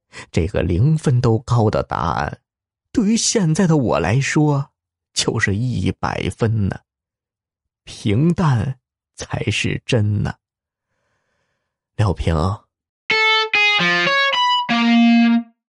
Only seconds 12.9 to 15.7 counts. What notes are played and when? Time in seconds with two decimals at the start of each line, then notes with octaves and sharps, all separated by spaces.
13.11 A4
13.55 G#4
13.80 F3
14.07 C#5
14.35 B5
14.70 A#3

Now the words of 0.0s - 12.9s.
这个零分都高的答案，对于现在的我来说，就是一百分呢。平淡才是真呢。廖平，